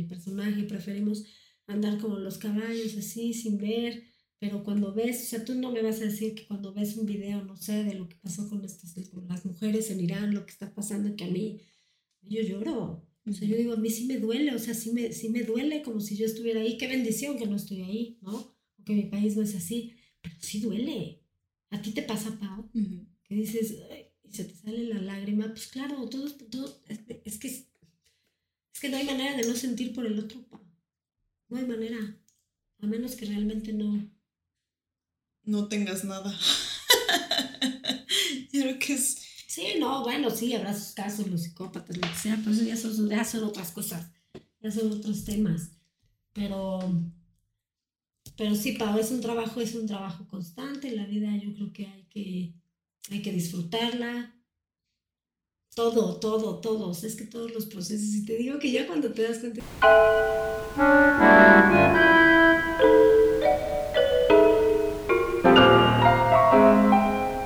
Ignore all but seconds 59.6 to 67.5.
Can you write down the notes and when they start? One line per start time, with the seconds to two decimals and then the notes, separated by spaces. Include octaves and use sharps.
59.82 A4 E5 G5 G#5 C6 F#6
60.78 C#4 D4
61.19 G3 G#3 A#3 D4 E4 F#4
61.70 F#2 D3 A3 F4 G#5
61.94 E4 B5 G6
62.79 D#4 A4 C5
63.42 D5 D#5 F#5
63.94 B4 C#5 D#5
64.30 D#4 G#4 A4 E5 A#5
65.09 F4 F#4 A#4
65.44 F3 G3 C4 F4 G4 A4
65.56 D#1 C5 D6 F6 F#6 F7
66.02 F5 A#5
66.32 E5 A#5 C#6
66.51 G#3 C4 E5
66.92 G5